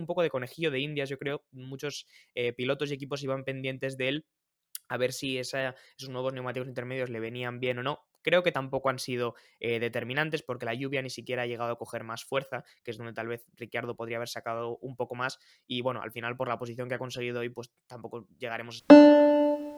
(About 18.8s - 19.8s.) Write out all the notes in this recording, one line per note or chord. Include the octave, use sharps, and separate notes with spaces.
D4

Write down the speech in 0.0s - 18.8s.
un poco de conejillo de indias, yo creo. Muchos eh, pilotos y equipos iban pendientes de él a ver si esos nuevos neumáticos intermedios le venían bien o no. Creo que tampoco han sido eh, determinantes porque la lluvia ni siquiera ha llegado a coger más fuerza, que es donde tal vez Ricciardo podría haber sacado un poco más. Y bueno, al final por la posición que ha conseguido hoy, pues tampoco llegaremos a